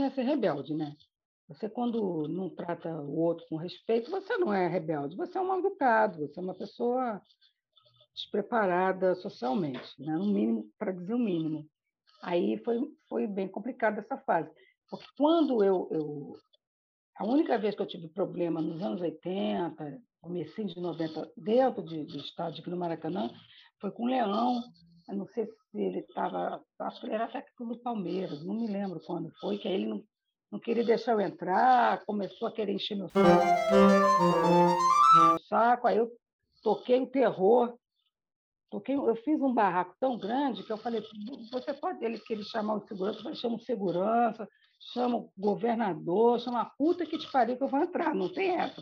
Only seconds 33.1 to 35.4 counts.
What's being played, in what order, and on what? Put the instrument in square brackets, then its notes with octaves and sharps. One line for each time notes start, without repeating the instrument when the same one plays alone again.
[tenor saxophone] G3
[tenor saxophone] F3 [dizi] G5
[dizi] F5
E5
[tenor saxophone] G3 [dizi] C5
[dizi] D5
C6
[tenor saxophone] F3 [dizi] A#5
[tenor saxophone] E3
[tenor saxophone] F3 [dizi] A5
[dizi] A#5
C6
D6
E6
[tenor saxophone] E3 [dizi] D6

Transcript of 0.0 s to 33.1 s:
é ser rebelde, né? Você, quando não trata o outro com respeito, você não é rebelde, você é um mal educado, você é uma pessoa despreparada socialmente, né? no mínimo, para dizer o mínimo. Aí foi, foi bem complicado essa fase, porque quando eu, eu. A única vez que eu tive problema nos anos 80, comecinho de 90, dentro de, de estádio aqui no Maracanã, foi com o Leão, eu não sei se ele estava, acho que ele era técnico do Palmeiras, não me lembro quando foi, que aí ele não, não queria deixar eu entrar, começou a querer encher meu